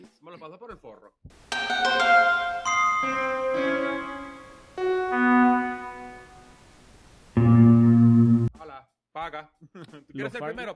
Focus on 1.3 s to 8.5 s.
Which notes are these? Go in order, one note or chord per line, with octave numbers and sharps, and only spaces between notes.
G5
F#5
C5
F5
C6 D#6 C7
C4
C#4 E4
F#4
B3
A#2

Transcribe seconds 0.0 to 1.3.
me lo paso por el forro.